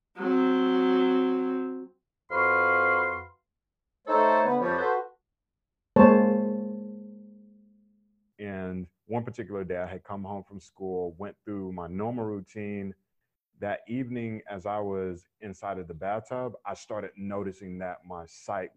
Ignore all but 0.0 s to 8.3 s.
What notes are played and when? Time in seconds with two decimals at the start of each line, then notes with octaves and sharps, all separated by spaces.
0.17 F#3 C4
2.30 F2 F#4 B4 F5 C6
4.07 A3 D#4 A4 C5 C#5
4.43 D3 B3 B4
4.60 F2 F3 G3 C#5
4.78 F#4 A4 B4 C5
5.96 G#3 A#3 C5 C#5 A5